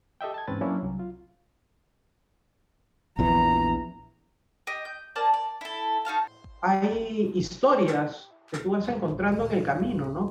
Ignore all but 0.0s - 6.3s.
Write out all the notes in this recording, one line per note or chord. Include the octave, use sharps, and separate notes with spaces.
G4 A4 D#5 E5 G5
A5 G#6
E2 G#2 C4 C#4 B4 A6
F#3 A#3 C#4 D4 E4
C2 F#3
F4
A#1 E2 E3 A#5
G4 D#5
G6
A#3 C4 D5 A5
D5
E4 A4
D#4 F#4 F5 A5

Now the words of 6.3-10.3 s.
hay historias que tú vas encontrando en el camino, ¿no?